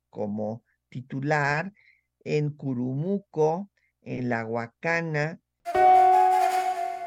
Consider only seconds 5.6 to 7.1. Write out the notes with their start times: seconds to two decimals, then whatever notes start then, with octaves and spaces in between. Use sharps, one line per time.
5.66 F5
5.74 F#4 D#5
5.93 F5
6.12 G#5
6.31 G#5
6.40 F5
6.50 F#5
6.75 F5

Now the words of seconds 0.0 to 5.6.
como titular en Curumuco, en La Huacana,